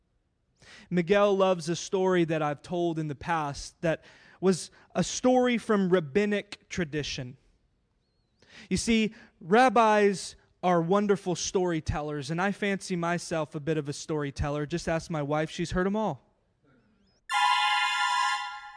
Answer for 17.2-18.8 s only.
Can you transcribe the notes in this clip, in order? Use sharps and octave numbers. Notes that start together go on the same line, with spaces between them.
G#5 B5 C6 F6 A6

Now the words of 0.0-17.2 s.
Miguel loves a story that I've told in the past that was a story from rabbinic tradition. You see, rabbis are wonderful storytellers, and I fancy myself a bit of a storyteller. Just ask my wife, she's heard them all.